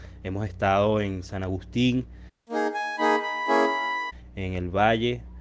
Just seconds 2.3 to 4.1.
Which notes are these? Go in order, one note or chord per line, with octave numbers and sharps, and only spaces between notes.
A#3 D#4 G#4
G#5
A#3 D#4 G#4 B5
B5
A#3 C#4 E4 G#4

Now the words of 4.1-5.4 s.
en el Valle,